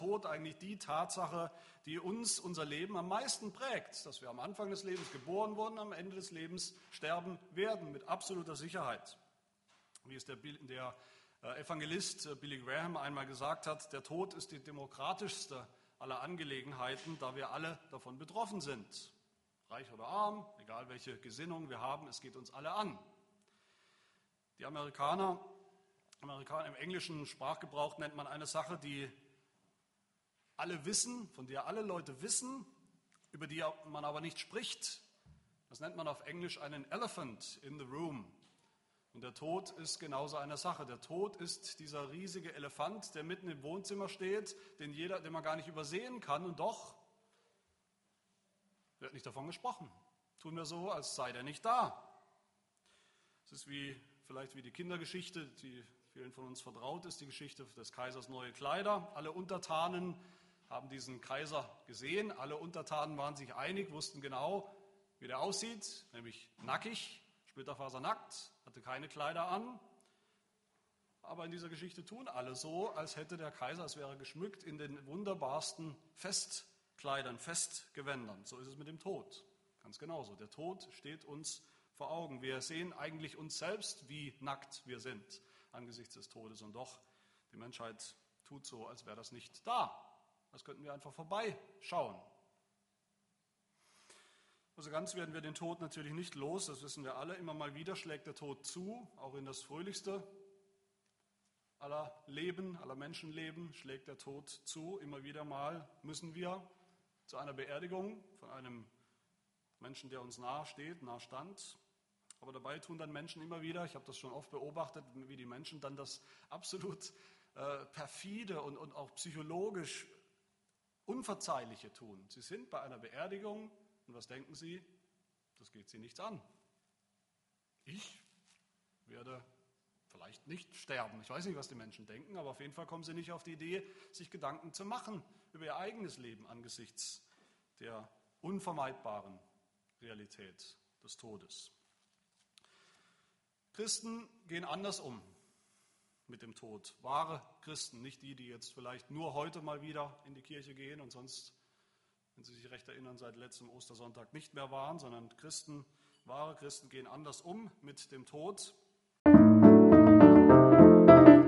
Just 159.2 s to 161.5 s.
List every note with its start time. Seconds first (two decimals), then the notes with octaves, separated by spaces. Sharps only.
159.26 D4
159.34 A2 D#4
159.62 F#3 A3 D4 E4
159.92 A2 D#4
160.07 D#4
160.20 F#3 A3 D4
160.36 D4
160.49 C3 D#4
160.72 E4
160.79 F3 A3 D#4
161.07 C3 E4
161.17 D#4
161.26 D4 E4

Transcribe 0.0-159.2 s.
Tod eigentlich die Tatsache, die uns unser Leben am meisten prägt. Dass wir am Anfang des Lebens geboren wurden, am Ende des Lebens sterben werden, mit absoluter Sicherheit. Wie es der, der äh, Evangelist äh, Billy Graham einmal gesagt hat, der Tod ist die demokratischste aller Angelegenheiten, da wir alle davon betroffen sind. Reich oder arm, egal welche Gesinnung wir haben, es geht uns alle an. Die Amerikaner Amerikaner, im englischen Sprachgebrauch nennt man eine Sache, die alle wissen, von der alle Leute wissen, über die man aber nicht spricht. Das nennt man auf Englisch einen Elephant in the Room. Und der Tod ist genauso eine Sache. Der Tod ist dieser riesige Elefant, der mitten im Wohnzimmer steht, den, jeder, den man gar nicht übersehen kann. Und doch wird nicht davon gesprochen. Tun wir so, als sei der nicht da. Es ist wie, vielleicht wie die Kindergeschichte, die vielen von uns vertraut ist, die Geschichte des Kaisers Neue Kleider. Alle Untertanen haben diesen Kaiser gesehen. Alle Untertanen waren sich einig, wussten genau, wie der aussieht, nämlich nackig, splitterfasernackt, hatte keine Kleider an. Aber in dieser Geschichte tun alle so, als hätte der Kaiser, es wäre geschmückt in den wunderbarsten Festkleidern, Festgewändern. So ist es mit dem Tod. Ganz genauso. Der Tod steht uns vor Augen. Wir sehen eigentlich uns selbst, wie nackt wir sind angesichts des Todes. Und doch, die Menschheit tut so, als wäre das nicht da. Das könnten wir einfach vorbeischauen. Also ganz werden wir den Tod natürlich nicht los, das wissen wir alle. Immer mal wieder schlägt der Tod zu, auch in das fröhlichste aller Leben, aller Menschenleben schlägt der Tod zu. Immer wieder mal müssen wir zu einer Beerdigung von einem Menschen, der uns nahe steht, nahe stand, aber dabei tun dann Menschen immer wieder, ich habe das schon oft beobachtet, wie die Menschen dann das absolut äh, perfide und, und auch psychologisch Unverzeihliche tun. Sie sind bei einer Beerdigung und was denken sie? Das geht sie nichts an. Ich werde vielleicht nicht sterben. Ich weiß nicht, was die Menschen denken, aber auf jeden Fall kommen sie nicht auf die Idee, sich Gedanken zu machen über ihr eigenes Leben angesichts der unvermeidbaren Realität des Todes. Christen gehen anders um mit dem Tod. Wahre Christen, nicht die, die jetzt vielleicht nur heute mal wieder in die Kirche gehen und sonst, wenn Sie sich recht erinnern, seit letztem Ostersonntag nicht mehr waren, sondern Christen, wahre Christen gehen anders um mit dem Tod.